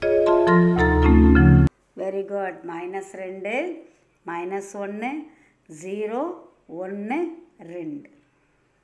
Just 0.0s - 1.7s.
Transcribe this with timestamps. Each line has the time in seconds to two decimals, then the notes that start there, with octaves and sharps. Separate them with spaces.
0.02 F4 G#4 C#5 D#5
0.26 F4 G#4 E5 A5 C6
0.47 F3 A4 C6 F6 A#6
0.76 D2 C3 D#4 A4 A#5 A6
1.02 A3 C4 C#4 D#4 F4 A4
1.35 C#3 F3 F#5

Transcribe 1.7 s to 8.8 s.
வெரி குட் மைனஸ் ரெண்டு மைனஸ் ஒன்று ஜீரோ ஒன்று ரெண்டு.